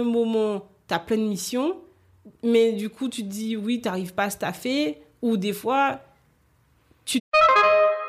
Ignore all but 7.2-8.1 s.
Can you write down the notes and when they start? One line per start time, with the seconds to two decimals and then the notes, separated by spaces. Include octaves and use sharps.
7.34 D#5
7.41 E5
7.48 C5
7.55 G#4
7.63 D#5